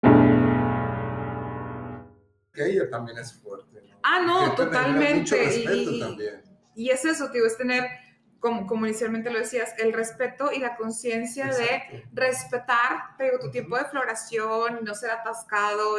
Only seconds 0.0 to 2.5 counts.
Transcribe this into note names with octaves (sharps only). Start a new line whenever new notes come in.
B1 E2 G2 A3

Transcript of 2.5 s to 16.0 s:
que ella también es fuerte, ¿no? Ah, no, que totalmente, Mucho respeto y- también. Y es eso, tío, es tener, como, como inicialmente lo decías, el respeto y la conciencia de respetar, digo, tu tiempo de floración no ser atascado